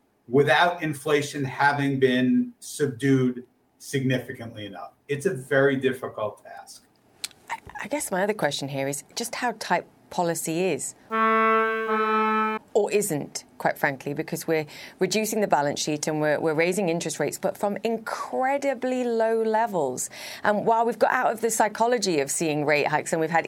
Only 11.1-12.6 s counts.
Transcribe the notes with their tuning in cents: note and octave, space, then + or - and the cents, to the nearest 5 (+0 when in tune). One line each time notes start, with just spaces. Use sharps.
A3 +15
A3 -20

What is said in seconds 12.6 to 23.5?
or isn't, quite frankly, because we're reducing the balance sheet and we're, we're raising interest rates, but from incredibly low levels. And while we've got out of the psychology of seeing rate hikes and we've had